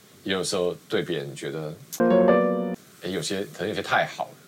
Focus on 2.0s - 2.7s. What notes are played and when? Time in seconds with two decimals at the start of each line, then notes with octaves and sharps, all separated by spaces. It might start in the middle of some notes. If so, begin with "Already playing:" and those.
Already playing: F3 A#3 C5
2.10 F#3 C#5
2.20 C#5
2.28 B3 D5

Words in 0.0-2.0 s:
也有时候对别人觉得，